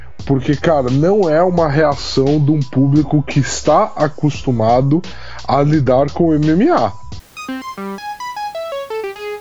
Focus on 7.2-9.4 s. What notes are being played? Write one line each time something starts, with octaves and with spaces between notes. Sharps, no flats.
D#6
C4
C6
G3
G#5
B5
G#5
E5
C#5
A4
G4
G#4